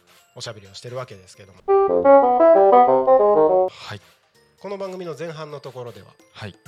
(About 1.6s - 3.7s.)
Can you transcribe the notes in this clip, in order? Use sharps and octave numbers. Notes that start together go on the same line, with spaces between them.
G4
F2
C#4
B3
E4
G3
B3
C3
C4
G#3
D#3
F#3